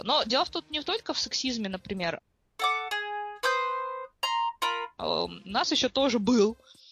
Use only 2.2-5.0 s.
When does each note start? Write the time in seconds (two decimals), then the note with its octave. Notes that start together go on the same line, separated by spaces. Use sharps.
2.59 A4 F#5 D6
2.91 G#4
3.43 B4 C5 D#6 G6
4.23 A#5 C6
4.62 F4 A#4 B5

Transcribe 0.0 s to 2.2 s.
Но дело в тут не только в сексизме, например.